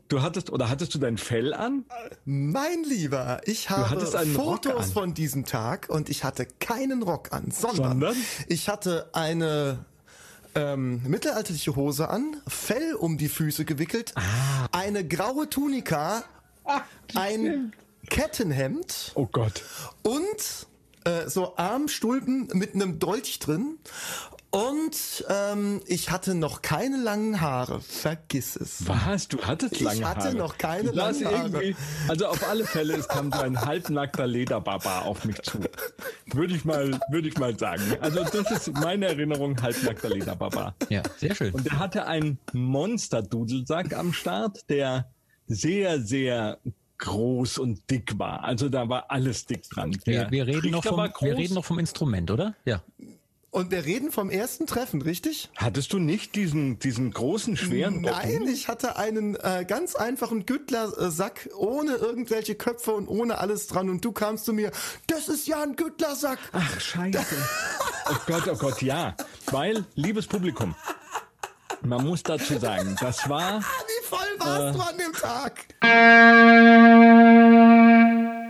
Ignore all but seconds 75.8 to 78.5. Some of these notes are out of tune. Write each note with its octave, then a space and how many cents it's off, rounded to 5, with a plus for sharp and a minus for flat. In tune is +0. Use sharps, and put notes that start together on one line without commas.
A#3 -15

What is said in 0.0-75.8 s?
Du hattest, oder hattest du dein Fell an? Mein Lieber, ich habe hattest einen Rock Fotos von diesem Tag und ich hatte keinen Rock an, sondern, Sondern? ich hatte eine ähm, mittelalterliche Hose an, Fell um die Füße gewickelt, Ah. eine graue Tunika, ein Kettenhemd Oh Gott. und äh, so Armstulpen mit einem Dolch drin. Und ähm, ich hatte noch keine langen Haare. Vergiss es. Was? Du hattest Ich lange hatte Haare. noch keine sahst langen Haare. Also auf alle Fälle, es kam so ein halbnackter Lederbarbar auf mich zu. Würde ich mal, würde ich mal sagen. Also das ist meine Erinnerung, halbnackter Lederbarbar. Ja, sehr schön. Und er hatte einen Monster-Dudelsack am Start, der sehr, sehr groß und dick war. Also da war alles dick dran. Wir, Der wir, reden noch vom, wir reden noch vom Instrument, oder? Ja. Und wir reden vom ersten Treffen, richtig? Hattest du nicht diesen, diesen großen, schweren Nein, ich hatte einen äh, ganz einfachen Güttlersack ohne irgendwelche Köpfe und ohne alles dran. Und du kamst zu mir, das ist ja ein Güttlersack. Ach, scheiße. Oh Gott, oh Gott, ja. Weil, liebes Publikum, man muss dazu sagen, das war, wie voll warst du an dem Tag?